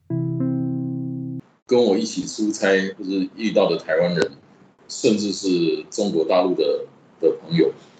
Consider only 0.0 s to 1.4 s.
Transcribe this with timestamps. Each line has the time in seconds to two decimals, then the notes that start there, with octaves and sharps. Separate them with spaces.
0.10 C3 E3 E4
0.40 C4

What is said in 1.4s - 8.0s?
跟我一起出差，或是遇到的台湾人，甚至是中国大陆的的朋友，